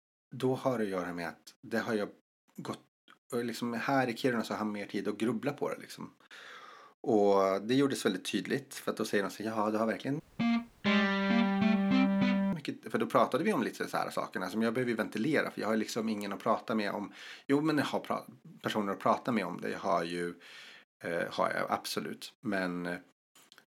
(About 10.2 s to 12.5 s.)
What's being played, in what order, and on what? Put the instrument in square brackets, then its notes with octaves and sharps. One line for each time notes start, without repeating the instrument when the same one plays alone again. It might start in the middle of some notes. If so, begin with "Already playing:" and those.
[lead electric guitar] A#3
[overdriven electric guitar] G3 [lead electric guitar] G#3
[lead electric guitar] A#3
A3
C4
B3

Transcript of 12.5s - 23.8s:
mycket, för då pratade vi om lite så här sakerna som jag behöver ventilera för jag har liksom ingen att prata med om, jo men jag har personer att prata med om det, jag har ju, eh, har jag absolut, men eh,